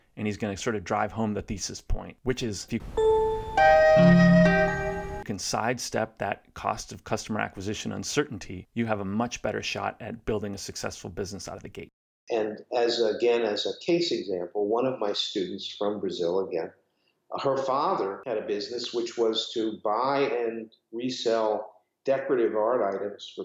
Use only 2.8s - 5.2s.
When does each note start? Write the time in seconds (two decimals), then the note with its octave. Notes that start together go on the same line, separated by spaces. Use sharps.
2.97 A4 A5
3.57 D#5 G5
3.96 C#3 F3
4.45 G4
4.68 G#5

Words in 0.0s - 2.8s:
And he's going to sort of drive home the thesis point, which is if you